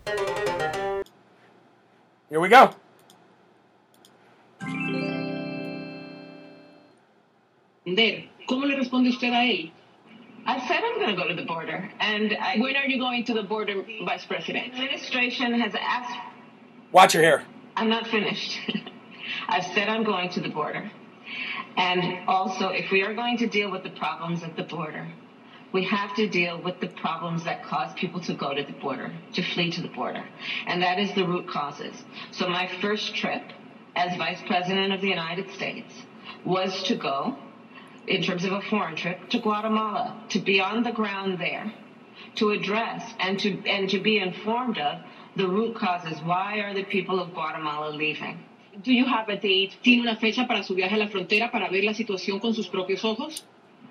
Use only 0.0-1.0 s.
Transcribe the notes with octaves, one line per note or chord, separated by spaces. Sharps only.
G#3
G3
F3
G#3
F3
D#3
G3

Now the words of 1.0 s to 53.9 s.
Here we go. ¿Cómo le responde usted a él? I said I'm going to go to the border. And I, When are you going to the border, Vice President? the administration has asked. Watch her hair. I'm not finished. I've said I'm going to the border. And also, if we are going to deal with the problems at the border, we have to deal with the problems that cause people to go to the border, to flee to the border. And that is the root causes. So my first trip as Vice President of the United States was to go, in terms of a foreign trip, to Guatemala, to be on the ground there, to address and to, and to be informed of the root causes. Why are the people of Guatemala leaving? Do you have a date? ¿Tiene una fecha para su viaje a la frontera para ver la situación con sus propios ojos?